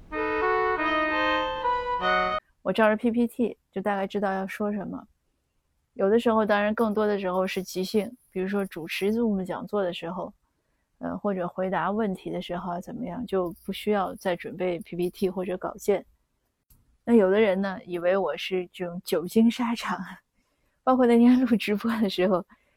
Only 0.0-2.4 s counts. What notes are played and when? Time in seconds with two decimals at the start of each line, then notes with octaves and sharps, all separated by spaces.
0.12 D#4 A4 B4
0.42 F#4
0.78 D#4 E4 D#5
1.10 C5 A5
1.64 B4 B5
2.01 F#3 D#5 F#5